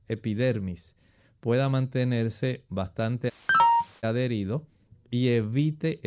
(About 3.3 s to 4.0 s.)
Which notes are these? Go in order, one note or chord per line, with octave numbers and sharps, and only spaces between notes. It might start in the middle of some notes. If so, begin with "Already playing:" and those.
G6
E6
A#5